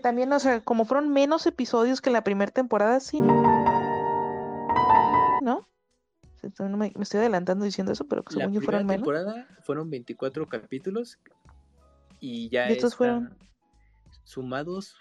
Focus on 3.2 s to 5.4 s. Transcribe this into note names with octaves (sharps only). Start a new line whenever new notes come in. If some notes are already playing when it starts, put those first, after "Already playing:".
Already playing: D3 G3 A#3
A#5
A#5
A5
A#5
A#5
B5
A5
A#5
B5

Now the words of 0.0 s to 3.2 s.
también, o sea, como fueron menos episodios que la primera temporada, sí,